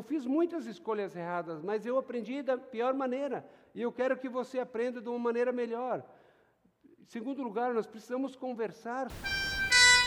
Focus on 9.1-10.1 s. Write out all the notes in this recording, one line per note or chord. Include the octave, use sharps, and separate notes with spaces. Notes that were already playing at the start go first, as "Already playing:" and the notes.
G5
B4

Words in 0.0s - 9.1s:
fiz muitas escolhas erradas, mas eu aprendi da pior maneira, e eu quero que você aprenda de uma maneira melhor. Em segundo lugar, nós precisamos conversar